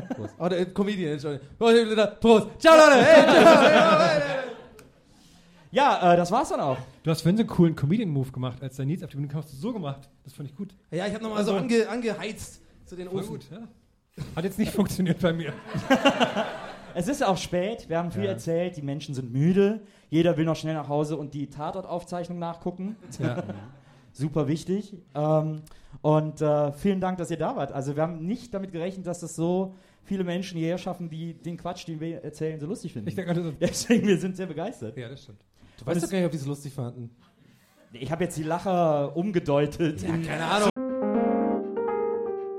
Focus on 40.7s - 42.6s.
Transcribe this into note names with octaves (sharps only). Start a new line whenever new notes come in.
C4
C4
G#3
A#3
C#4
D#4
G4
A#4
G#4
A#4
G#4
G4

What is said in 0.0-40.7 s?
Prost. Oh, der Comedian, Entschuldigung. Prost. Ciao, Leute. Hey, ciao. Ja, äh, das war's dann auch. Du hast vorhin so einen coolen Comedian-Move gemacht, als der Nils auf die Bühne kam, hast du so gemacht. Das fand ich gut. Ja, ich habe nochmal so ange, angeheizt zu den Voll Ofen. gut, ja. Hat jetzt nicht funktioniert bei mir. Es ist auch spät, wir haben viel Ja. erzählt, die Menschen sind müde, jeder will noch schnell nach Hause und die Tatortaufzeichnung nachgucken. Ja. Super wichtig. Ähm, und äh, vielen Dank, dass ihr da wart. Also wir haben nicht damit gerechnet, dass das so viele Menschen hierher schaffen, die den Quatsch, den wir erzählen, so lustig finden. Ich denke, also, Deswegen, wir sind sehr begeistert. ja, das stimmt. Du weißt doch gar nicht, ob die es lustig fanden. Ich habe jetzt die Lacher umgedeutet in keine Ahnung.